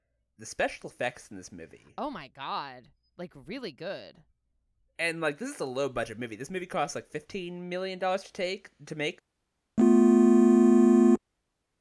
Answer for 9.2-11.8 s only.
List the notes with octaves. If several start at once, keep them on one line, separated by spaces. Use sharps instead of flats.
A3 B3 F4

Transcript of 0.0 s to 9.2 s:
the special effects in this movie, oh my god like really good and like this is a low budget movie. This movie costs like fifteen million dollars to take to make.